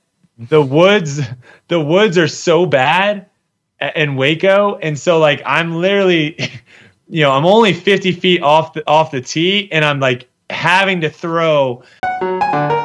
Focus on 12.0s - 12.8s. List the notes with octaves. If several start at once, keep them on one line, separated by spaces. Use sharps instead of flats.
F#5
F#3
G#5
D3
A#4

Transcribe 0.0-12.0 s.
the woods the woods are so bad in Waco. And so like I'm literally you know I'm only 50 feet off the off the tee and I'm like having to throw